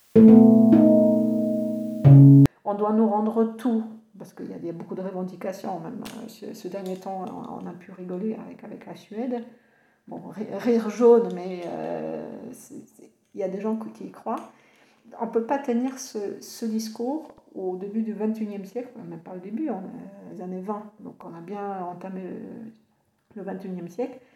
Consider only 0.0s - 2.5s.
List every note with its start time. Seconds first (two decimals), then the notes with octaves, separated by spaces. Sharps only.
0.16 A3
0.28 B3
0.72 D#4
2.05 C#3